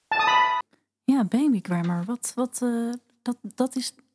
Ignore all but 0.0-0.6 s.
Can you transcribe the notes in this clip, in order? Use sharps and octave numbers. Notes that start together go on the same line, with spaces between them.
A5
D#6
B5